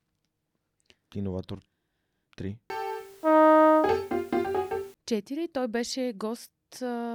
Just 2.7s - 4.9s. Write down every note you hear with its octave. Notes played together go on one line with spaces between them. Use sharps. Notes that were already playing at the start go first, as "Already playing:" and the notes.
Already playing: G4 A4
D#4
G#4
G4 A4
F4 G4
F4 G4
G4
F#4 G#4
G4 A4